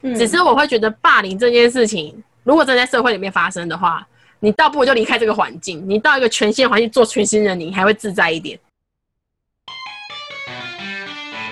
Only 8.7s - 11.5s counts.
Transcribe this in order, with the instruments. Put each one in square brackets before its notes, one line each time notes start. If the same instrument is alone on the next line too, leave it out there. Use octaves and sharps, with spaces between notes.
[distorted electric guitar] C6
G#5
D5
C#5
B2
F4
G3
D4
A2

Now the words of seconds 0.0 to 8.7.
嗯只是我会觉得霸凌这件事情，如果真在社会里面发生的话，你倒不如就离开这个环境，你到一个全新的环境做全新人，你还会自在一点。